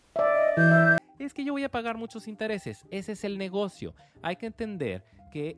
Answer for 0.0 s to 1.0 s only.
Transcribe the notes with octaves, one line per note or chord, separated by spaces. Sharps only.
D5 E5
D#5
E3 G6
E5